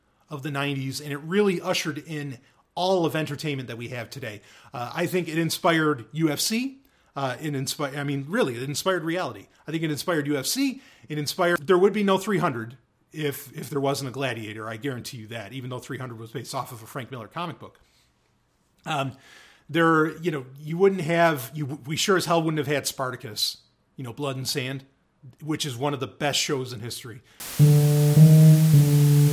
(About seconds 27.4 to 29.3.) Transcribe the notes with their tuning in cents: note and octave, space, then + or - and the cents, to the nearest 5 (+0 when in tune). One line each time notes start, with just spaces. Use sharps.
D3 +5
D#3 +15
D3 -20